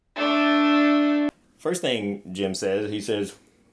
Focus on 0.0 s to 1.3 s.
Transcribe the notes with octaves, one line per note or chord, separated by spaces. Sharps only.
A3 D4